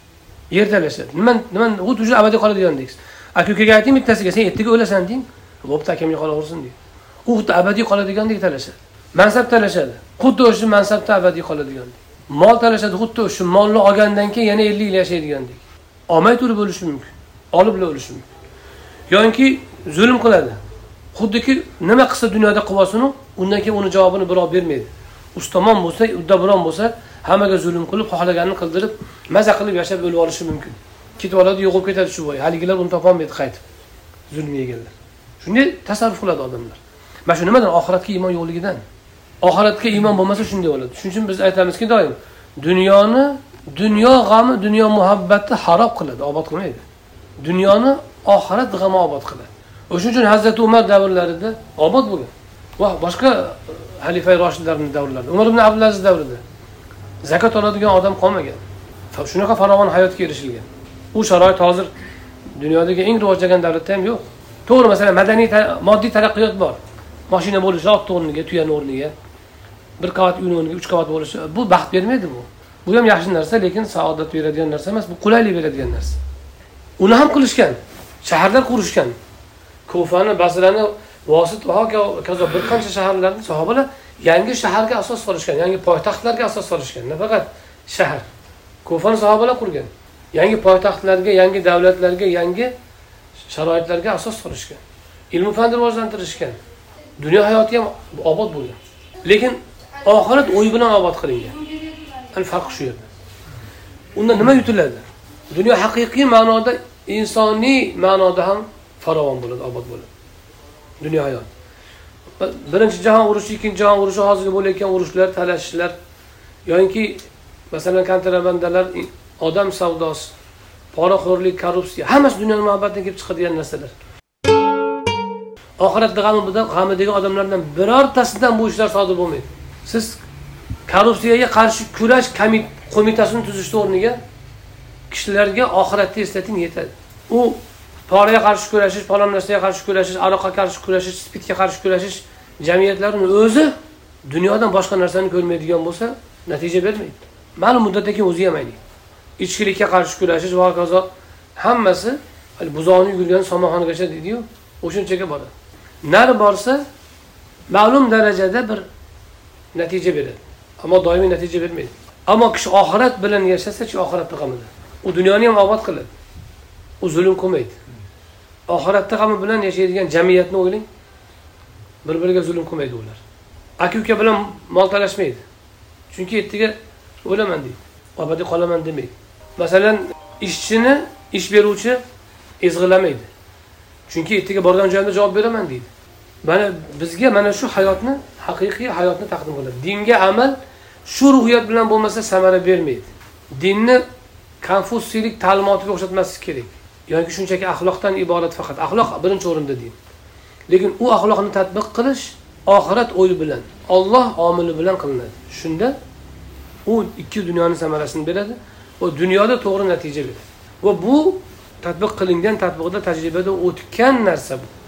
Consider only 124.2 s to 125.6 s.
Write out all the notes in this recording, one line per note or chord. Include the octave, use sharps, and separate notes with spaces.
C#4 A4
A#4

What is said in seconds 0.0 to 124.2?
yer talashadi nima nima xuddi уже abadiy qoladigandek aka ukaga ayting bittasiga sen ertaga o'lasan deng. Bo'pti akamga qolaversin deydi u xuddi abadiy qoladigandek talashadi. Mansab talashadi. Xuddi o'sha mansabda abadiy qoladigandek mol talashadi xuddi o'sha molni olgandan keyin yana ellik yil yashaydigandek olmay turib o'lishi mumkin. Olib o'lishi mumkin. Yoki zulm qiladi. Xuddiki nima qilsa dunyoda qilib undan keyin uni javobini birov bermaydi. Ustamon bo'lsa uddaburon bo'lsa hammaga zulm qilib xohlaganini qildirib maza qilib yashab o'lib olishi mumkin. Ketib oladi yo'qolib ketadi shu bo'yi haligilar uni topolmaydi qaytib zulm yeganlar shunday tasarruf qiladi odamlar. Mana shu nimadan oxiratga iymon yo'qligidan. Oxiratga iymon bo'lmasa shunday bo'ladi. Shuning uchun biz aytamizki doim dunyoni dunyo g'ami dunyo muhabbati harob qiladi obod qilmaydi. Dunyoni oxirat g'ami obod qiladi. O'shaning uchun hazrati umar davrlarida obod bo'lgan. Va boshqa e, halifa roshidlarni davrlarida umar ibn abdulaziz davrida zakot oladigan odam qolmagan. Shunaqa farovon hayotga erishilgan. U sharoit hozir dunyodagi eng rivojlangan davlatda ham yo'q. To'g'ri masalan madaniy moddiy taraqqiyot bor. Moshina bo'lishi otni o'rniga tuyani o'rniga bir qavat uyni o'rniga uch qavat bo'lishi bu baxt bermaydi bu. Bu ham yaxshi narsa lekin saodat beradigan narsa emas bu qulaylik beradigan narsa. Uni ham qilishgan. Shaharlar qurishgan kufani basrani vosit va hokazo bir qancha shaharlarni sahobalar yangi shaharga asos solishgan yangi poytaxtlarga asos solishgan nafaqat shahar. Kufani sahobalar qurgan yangi poytaxtlarga yangi davlatlarga yangi sharoitlarga asos solishgan ilmu fanni rivojlantirishgan dunyo hayoti ham obod bo'lgan. Lekin oxirat o'yi bilan obod qilingan. Farq shu yerda. Unda nima yutiladi? Dunyo haqiqiy ma'noda insoniy ma'noda ham farovon bo'ladi obod bo'ladi. Dunyo hayot birinchi jahon urushi ikkinchi jahon urushi hozirgi bo'layotgan urushlar talashishlar yoki masalan kontrabandalar odam savdosi poraxo'rlik korrupsiya hammasi dunyoni muhabbatidan kelib chiqadigan narsalar.